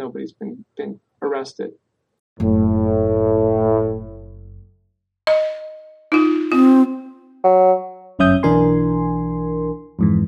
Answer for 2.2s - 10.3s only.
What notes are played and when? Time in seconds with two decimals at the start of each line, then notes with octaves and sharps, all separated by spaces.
2.40 F#1 A2
5.27 D#5
6.12 D#4 F4
6.52 C4 F4
7.44 F#3
8.19 G1 F#2 C#4 E5 D#6 G6
8.43 B1 E3 D4 A#4 G#5 C6
9.99 F2 G#2 E3